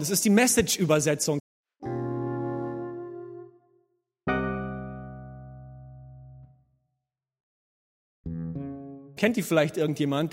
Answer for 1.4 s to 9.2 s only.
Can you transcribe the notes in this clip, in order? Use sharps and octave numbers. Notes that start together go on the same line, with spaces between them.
D#2 B2 C#4 F4 G4
C2 C3 D#5 F#5 D6
E2
C#3